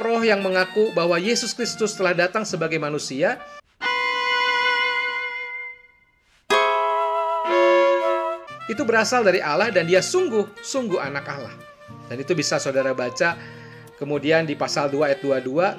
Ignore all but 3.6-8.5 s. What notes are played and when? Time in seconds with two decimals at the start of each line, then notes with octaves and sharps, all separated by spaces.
3.82 B4 C6 F#6 C7
6.50 G#4 C5 E5 B5 C#6
7.45 F4 C#5
8.01 E5